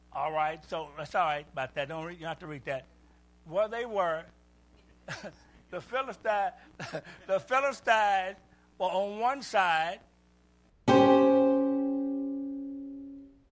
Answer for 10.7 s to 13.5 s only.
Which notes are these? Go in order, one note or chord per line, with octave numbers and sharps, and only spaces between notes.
C#4 G4 C5